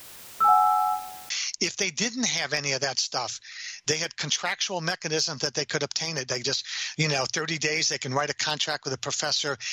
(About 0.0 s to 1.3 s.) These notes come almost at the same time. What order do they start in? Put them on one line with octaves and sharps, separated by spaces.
E6 G#5 F#5